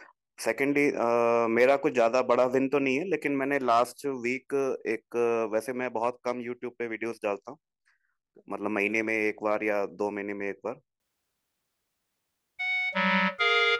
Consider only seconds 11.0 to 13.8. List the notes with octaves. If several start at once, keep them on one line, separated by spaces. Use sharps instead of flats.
F#5
F#3 G3
G#4 A#4 F5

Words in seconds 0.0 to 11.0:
secondly मेरा कुछ ज़्यादा बड़ा विन तो नहीं है, लेकिन मैंने लास्ट वीक एक, वैसे मैं बहुत कम यूट्यूब पे वीडियोस डालता हूँ। मतलब महीने में एक बार या दो महीने में एक बार